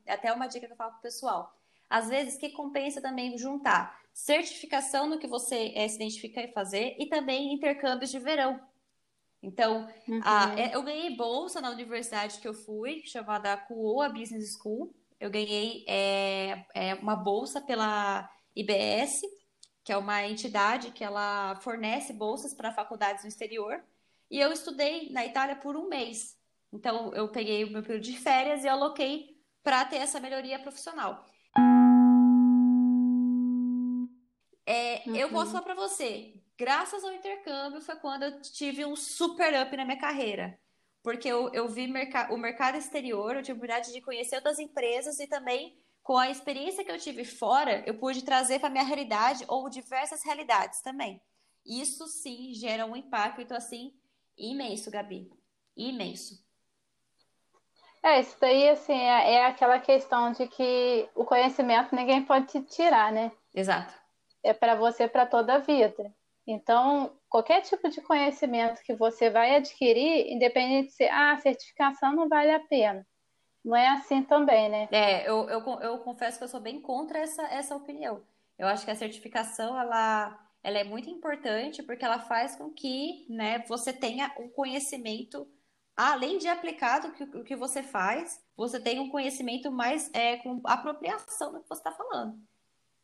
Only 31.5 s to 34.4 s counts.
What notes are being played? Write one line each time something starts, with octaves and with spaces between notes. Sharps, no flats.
B3 G#5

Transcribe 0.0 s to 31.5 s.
É até uma dica que eu falo para o pessoal. Às vezes, que compensa também juntar certificação no que você é, se identifica e fazer e também intercâmbios de verão. Então, uhum. a, é, eu ganhei bolsa na universidade que eu fui, chamada Cuoa Business School, eu ganhei é, é, uma bolsa pela IBS, que é uma entidade que ela fornece bolsas para faculdades no exterior. E eu estudei na Itália por um mês. Então, eu peguei o meu período de férias e aloquei para ter essa melhoria profissional.